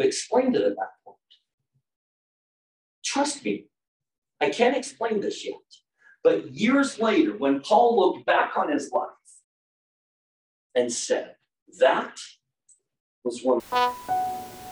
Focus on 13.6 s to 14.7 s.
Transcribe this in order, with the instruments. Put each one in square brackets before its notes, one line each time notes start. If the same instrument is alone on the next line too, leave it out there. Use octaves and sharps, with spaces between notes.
[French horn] B3 [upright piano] B5
[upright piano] F#5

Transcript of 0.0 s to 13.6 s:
explained it at that point. Trust me, I can't explain this yet. But years later, when Paul looked back on his life and said, That was one